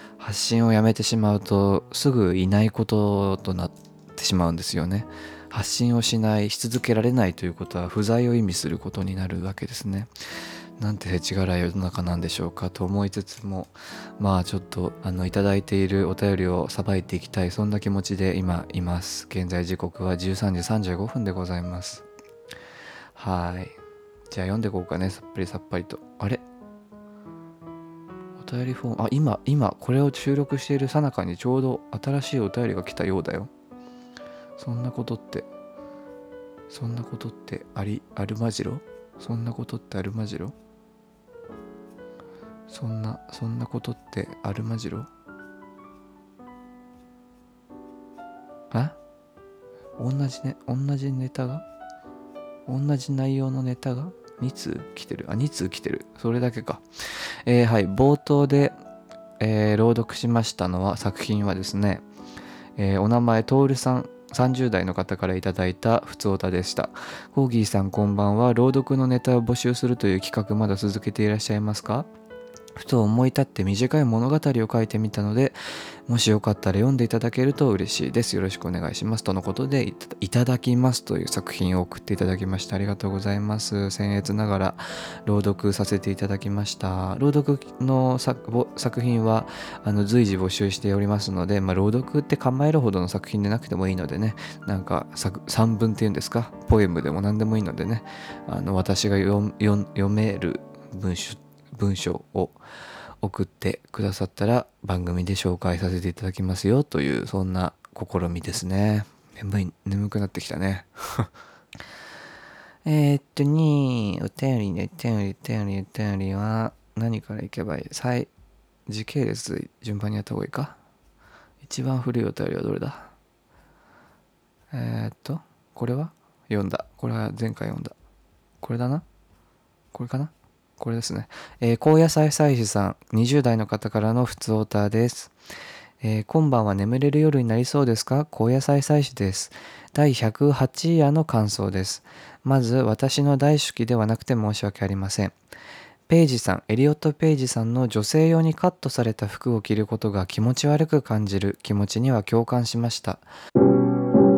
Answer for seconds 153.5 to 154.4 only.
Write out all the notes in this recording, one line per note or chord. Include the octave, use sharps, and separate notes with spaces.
B2 G3 C#4 G4 C#5
B2 G3 C#4 G4 C#5